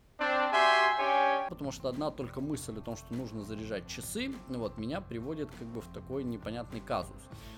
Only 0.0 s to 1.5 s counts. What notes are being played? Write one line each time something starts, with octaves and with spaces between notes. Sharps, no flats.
C4 D4
F#4 G4 E5 G#5 C6
C#4 D4 G4 C#5 G5 G#5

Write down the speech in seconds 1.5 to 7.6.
Потому что одна только мысль о том, что нужно заряжать часы, вот, меня приводит как бы в такой непонятный казус.